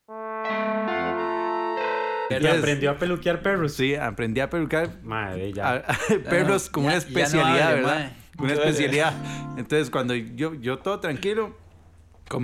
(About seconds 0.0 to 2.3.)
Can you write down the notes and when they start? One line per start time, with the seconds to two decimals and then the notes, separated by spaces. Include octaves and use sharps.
0.11 A3
0.45 G#3 E5
0.88 F2 F4 F#5
1.17 A4 A#5
1.77 B4 C5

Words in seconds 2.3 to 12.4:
Y aprendió a peluquear perros. Sí, aprendí a peluquear Madre, ya. a- perros como ya- una no especialidad, ¿verdad? mae. Una especialidad. Entonces cuando yo, yo todo tranquilo con